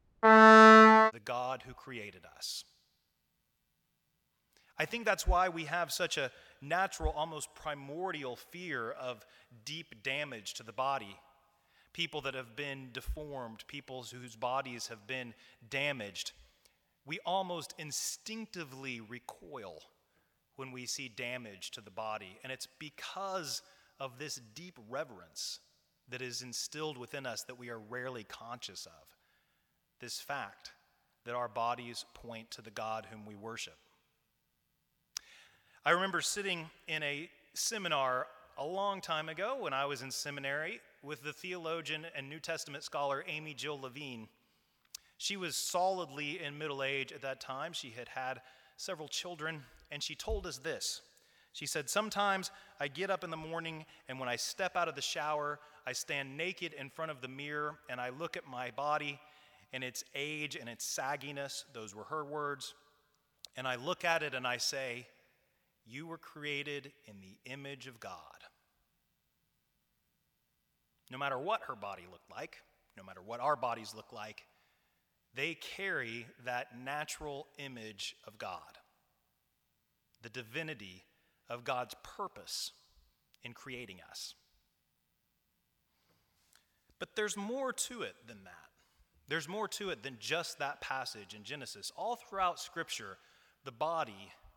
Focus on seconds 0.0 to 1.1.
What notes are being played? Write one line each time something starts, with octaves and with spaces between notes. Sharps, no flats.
A3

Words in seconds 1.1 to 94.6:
the God who created us. I think that's why we have such a natural, almost primordial fear of deep damage to the body. People that have been deformed, people whose bodies have been damaged. We almost instinctively recoil when we see damage to the body. And it's because of this deep reverence that is instilled within us that we are rarely conscious of. This fact that our bodies point to the God whom we worship. I remember sitting in a seminar a long time ago when I was in seminary with the theologian and New Testament scholar Amy Jill Levine. She was solidly in middle age at that time. She had had several children, and she told us this. She said, Sometimes I get up in the morning, and when I step out of the shower, I stand naked in front of the mirror and I look at my body and its age and its sagginess. Those were her words. And I look at it and I say, You were created in the image of God. No matter what her body looked like, no matter what our bodies look like, they carry that natural image of God, the divinity of God's purpose in creating us. But there's more to it than that. There's more to it than just that passage in Genesis. All throughout Scripture, the body